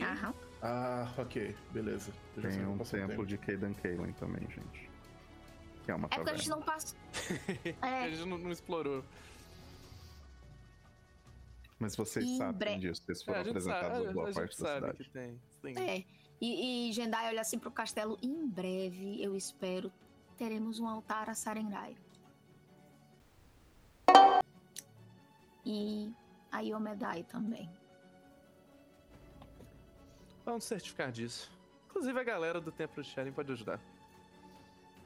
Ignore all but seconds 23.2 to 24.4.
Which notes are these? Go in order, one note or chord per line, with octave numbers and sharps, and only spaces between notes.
F#4
G4